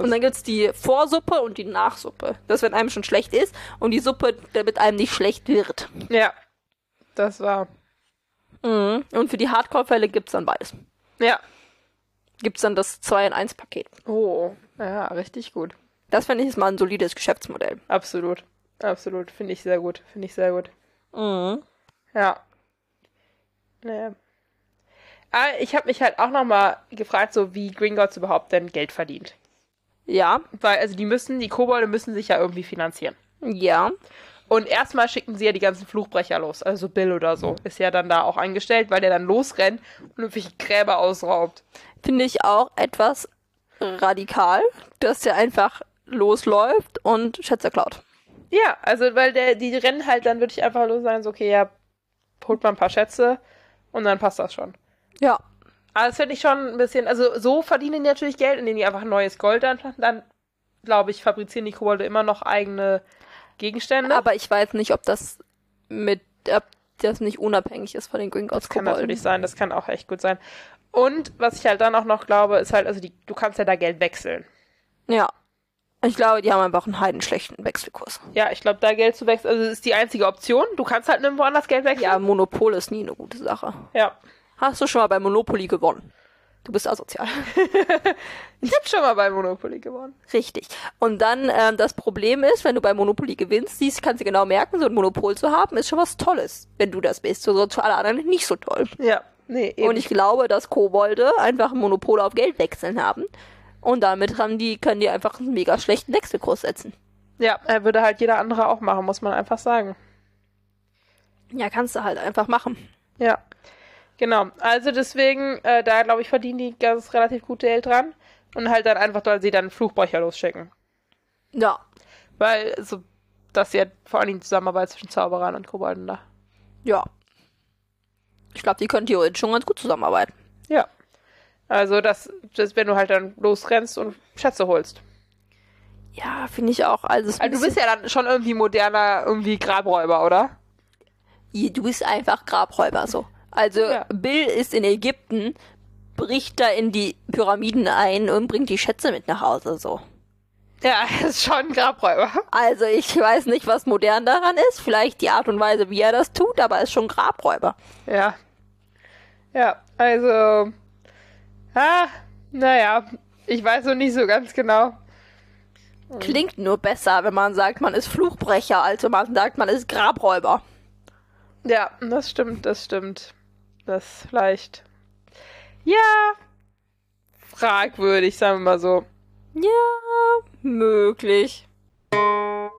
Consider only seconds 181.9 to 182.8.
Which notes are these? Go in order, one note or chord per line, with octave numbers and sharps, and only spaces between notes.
G#3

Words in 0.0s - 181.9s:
Und dann gibt's die Vorsuppe und die Nachsuppe. Das, wenn einem schon schlecht ist und die Suppe, damit einem nicht schlecht wird. ja, das war. Mhm. Und für die Hardcore-Fälle gibt's dann beides. Ja. Gibt's dann das 2 in 1 Paket. Oh, ja, richtig gut. Das finde ich ist mal ein solides Geschäftsmodell. Absolut. Absolut. Finde ich sehr gut. Finde ich sehr gut. Mhm. Ja. Naja. Aber ich habe mich halt auch nochmal gefragt, so wie Gringotts überhaupt denn Geld verdient. Ja, Weil, also die müssen, die Kobolde müssen sich ja irgendwie finanzieren. ja. Und erstmal schicken sie ja die ganzen Fluchbrecher los. Also Bill oder so ist ja dann da auch eingestellt, weil der dann losrennt und irgendwelche Gräber ausraubt. Finde ich auch etwas radikal, dass der einfach losläuft und Schätze klaut. Ja, also weil der, die rennen halt dann wirklich einfach los sagen so, okay, ja, holt mal ein paar Schätze und dann passt das schon. Ja. Aber das finde ich schon ein bisschen, also so verdienen die natürlich Geld, indem die einfach neues Gold anplanten. Dann, glaube ich, fabrizieren die Kobolde immer noch eigene Gegenstände. Aber ich weiß nicht, ob das mit, ob das nicht unabhängig ist von den Gringotts das kann Kobolden. natürlich sein, das kann auch echt gut sein. Und was ich halt dann auch noch glaube, ist halt, also die, du kannst ja da Geld wechseln. Ja. Ich glaube, die haben einfach einen heidenschlechten Wechselkurs. Ja, ich glaube, da Geld zu wechseln, also ist die einzige Option. Du kannst halt nirgendwo anders Geld wechseln. Ja, Monopol ist nie eine gute Sache. Ja. Hast du schon mal bei Monopoly gewonnen? Du bist asozial. Ich habe schon mal bei Monopoly gewonnen. Richtig. Und dann ähm, das Problem ist, wenn du bei Monopoly gewinnst, siehst, kannst du genau merken, so ein Monopol zu haben, ist schon was Tolles, wenn du das bist. So, so für alle anderen nicht so toll. Ja. Nee, eben. Und ich glaube, dass Kobolde einfach ein Monopol auf Geld wechseln haben. Und damit haben die, können die einfach einen mega schlechten Wechselkurs setzen. ja, er würde halt jeder andere auch machen, muss man einfach sagen. Ja, kannst du halt einfach machen. Ja. Genau. Also deswegen, äh, da glaube ich, verdienen die ganz relativ gute Geld dran. Und halt dann einfach, weil sie dann Fluchbrecher losschicken. Ja. Weil, so, dass ja vor allem die Zusammenarbeit zwischen Zauberern und Kobolden da. Ja. Ich glaube, die können theoretisch schon ganz gut zusammenarbeiten. Ja. Also, das, das, wenn du halt dann losrennst und Schätze holst. Ja, finde ich auch. Also, ist Also, du bist ja dann schon irgendwie moderner, irgendwie Grabräuber, oder? du bist einfach Grabräuber so. Also Ja. Bill ist in Ägypten, bricht da in die Pyramiden ein und bringt die Schätze mit nach Hause so. Ja, er ist schon ein Grabräuber. Also ich weiß nicht, was modern daran ist. Vielleicht die Art und Weise, wie er das tut, aber er ist schon Grabräuber. Ja. Ja, also. Ah, naja, ich weiß noch nicht so ganz genau. Klingt nur besser, wenn man sagt, man ist Fluchbrecher, als wenn man sagt, man ist Grabräuber. Ja, das stimmt, das stimmt. Das vielleicht. Ja. Fragwürdig, sagen wir mal so. Ja, möglich.